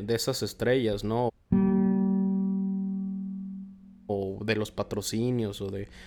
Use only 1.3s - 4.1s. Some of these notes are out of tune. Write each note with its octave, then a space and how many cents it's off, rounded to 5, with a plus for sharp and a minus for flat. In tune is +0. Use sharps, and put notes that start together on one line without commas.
G3 -35 A#3 +0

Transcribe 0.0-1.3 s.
de, esas estrellas, ¿no?